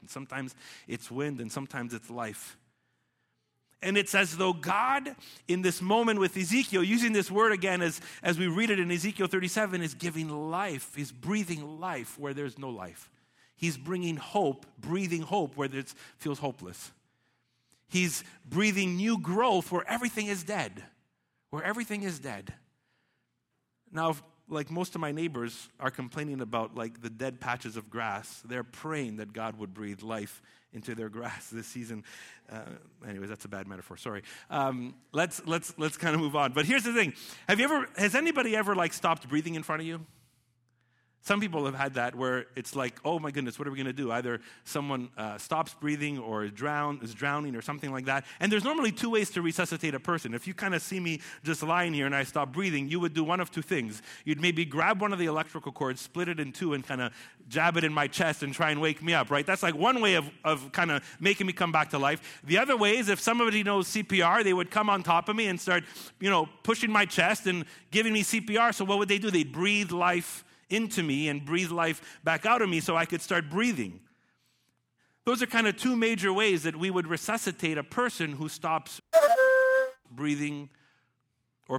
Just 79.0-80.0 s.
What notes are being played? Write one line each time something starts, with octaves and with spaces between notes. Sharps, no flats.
E5
D5
F5
C5